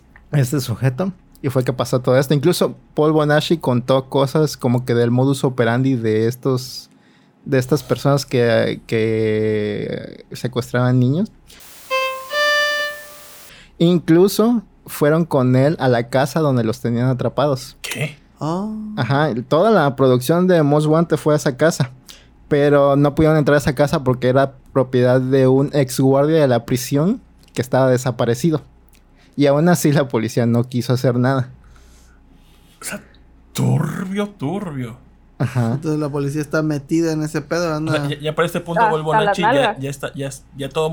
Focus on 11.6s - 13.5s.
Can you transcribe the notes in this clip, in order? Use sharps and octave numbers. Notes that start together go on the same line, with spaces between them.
C5
D5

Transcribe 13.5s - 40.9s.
Incluso fueron con él a la casa donde los tenían atrapados. ¿Qué? Ah. Ajá, toda la producción de Most Wanted fue a esa casa. Pero no pudieron entrar a esa casa porque era propiedad de un ex guardia de la prisión que estaba desaparecido. Y aún así la policía no quiso hacer nada. O sea, turbio, turbio. Ajá. Entonces la policía está metida en ese pedo. O Anda. sea, ya, ya para este punto, vuelvo las Nachi, ya, está, ya, ya todo el